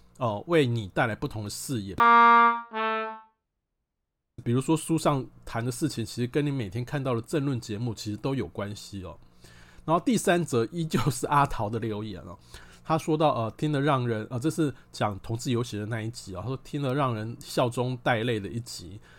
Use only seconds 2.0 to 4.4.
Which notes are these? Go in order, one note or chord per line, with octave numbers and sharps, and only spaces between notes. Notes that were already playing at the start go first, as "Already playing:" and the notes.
Already playing: A#3
A3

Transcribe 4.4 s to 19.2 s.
比如说书上谈的事情，其实跟你每天看到的政论节目其实都有关系哦。然后第三则依旧是阿桃的留言哦，他说到，呃，听了让人，呃，这是讲同志游行的那一集啊，他说听了让人笑中带泪的一集。